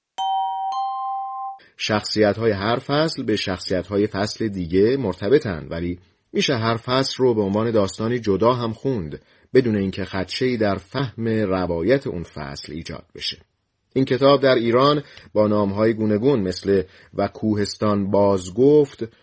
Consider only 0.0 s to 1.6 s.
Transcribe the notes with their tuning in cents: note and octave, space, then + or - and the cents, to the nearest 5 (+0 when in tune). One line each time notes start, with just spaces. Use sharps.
G5 -25 A#5 +25
G5 +0 C6 +0